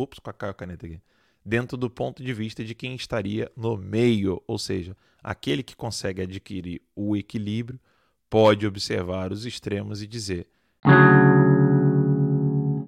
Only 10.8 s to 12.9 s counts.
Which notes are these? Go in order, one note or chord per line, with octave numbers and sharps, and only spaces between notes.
D2 C#3 F#3